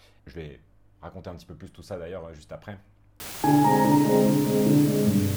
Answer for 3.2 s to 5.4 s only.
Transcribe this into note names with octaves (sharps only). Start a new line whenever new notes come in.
D3 G#5
G#3 C4 A#5
D3 A#5
G#3 C4
D3
G#3 C4
D3
G#3 C4
G2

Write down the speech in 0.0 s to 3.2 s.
Je vais raconter un petit peu plus tout ça d'ailleurs euh, juste après.